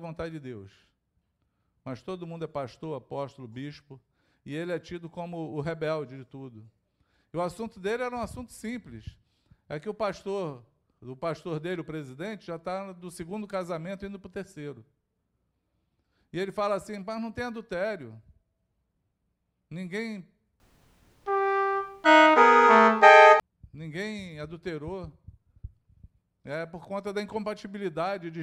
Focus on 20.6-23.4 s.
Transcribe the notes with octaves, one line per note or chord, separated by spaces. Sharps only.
G4
D#4 E5 F#6
B3 G#4 A#4
A3
G#4 A4 D#5 G5